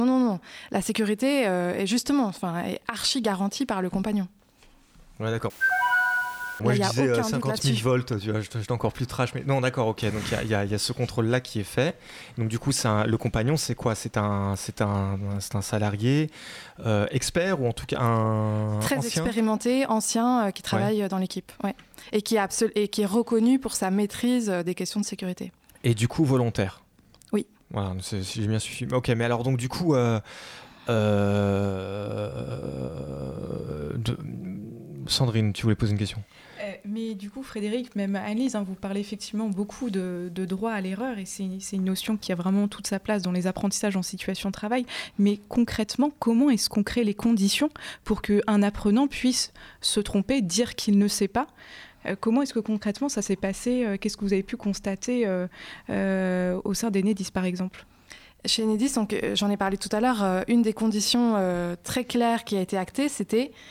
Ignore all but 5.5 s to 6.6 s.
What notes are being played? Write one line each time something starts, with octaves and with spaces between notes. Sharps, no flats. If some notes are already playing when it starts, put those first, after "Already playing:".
G6
F#5
B5
F#6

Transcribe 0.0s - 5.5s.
non, non, non. La sécurité euh, est justement, enfin, est archi garantie par le compagnon. Ouais, d'accord.